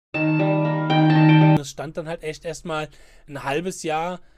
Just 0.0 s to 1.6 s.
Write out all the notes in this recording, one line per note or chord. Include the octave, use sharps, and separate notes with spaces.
D#3 A5
G3
A#3
D#3 G5
A5
D#3
G5
G3